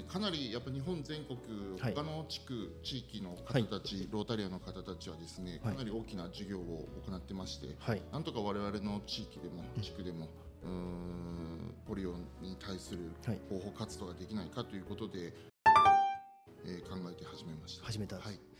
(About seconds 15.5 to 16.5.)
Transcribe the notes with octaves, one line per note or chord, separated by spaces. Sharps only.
A5
D6
G5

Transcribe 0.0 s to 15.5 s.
かなりやっぱ日本全国、はい、他の地区地域の方たち、はい、ロータリアの方たちはですねかなり大きな授業を行ってまして、はい、なんとか我々の地域でも地区でも、うん、ポリオに対する広報活動ができないかということで、